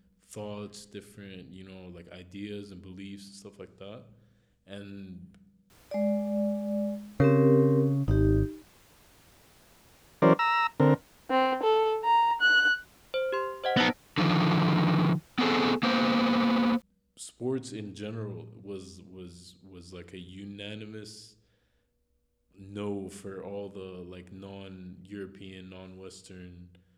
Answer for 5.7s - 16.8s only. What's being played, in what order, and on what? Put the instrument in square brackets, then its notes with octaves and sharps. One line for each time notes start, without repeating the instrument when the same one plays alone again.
[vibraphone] G#3 D5
[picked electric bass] C#3 [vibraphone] C4 G4 A#4
[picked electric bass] G#1 [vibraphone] D#4 G4
[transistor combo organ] E3 F#3 C#4 A#4 C5 D5
A#5 E6
D3 C4 A#4
[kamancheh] C4
A4
A#5
F#6
[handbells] C5
G4 C6
C5 D#5 F#5
[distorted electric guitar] B3 D#4 [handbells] A5 E6 A#6
[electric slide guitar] D3 D#3 F3
B3 C4 G#4 A4
A#3 B3 C5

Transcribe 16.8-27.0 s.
sports in general was was was like a unanimous no for all the like non-European, non-Western